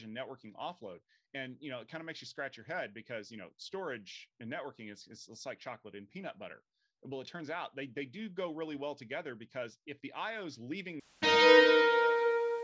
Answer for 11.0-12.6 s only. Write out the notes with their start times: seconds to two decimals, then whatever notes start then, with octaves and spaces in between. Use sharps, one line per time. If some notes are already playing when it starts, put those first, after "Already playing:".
11.24 D#4 A#4
11.41 B4
11.59 A#4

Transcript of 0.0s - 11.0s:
and networking offload. And you know, it kind of makes you scratch your head because you know, storage and networking is it's like chocolate and peanut butter well it turns out they, they do go really well together because if the io is leaving